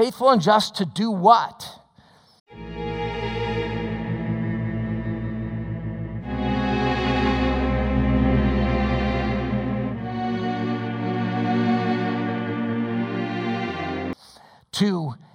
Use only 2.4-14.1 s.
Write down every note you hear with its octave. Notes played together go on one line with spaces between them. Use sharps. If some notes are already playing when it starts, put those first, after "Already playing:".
A#1 A2 E3 G#4 A#4
C2 B2 G#3 C4 F#4 G#4
F4 G4
A#2 F#3 A#3 D4 F#4
F#4
F4 G4
F2 C3 D#3 G3